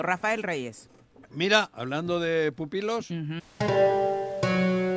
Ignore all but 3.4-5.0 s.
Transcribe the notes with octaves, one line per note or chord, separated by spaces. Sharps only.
G#3
G3
F#3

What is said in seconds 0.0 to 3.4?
Rafael Reyes. Mira, hablando de pupilos,